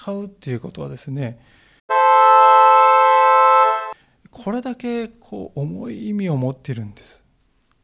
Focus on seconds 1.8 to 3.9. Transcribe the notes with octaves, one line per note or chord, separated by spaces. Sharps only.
A4 C5 E5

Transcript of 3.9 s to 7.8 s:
これだけこう重い意味を持っているんです。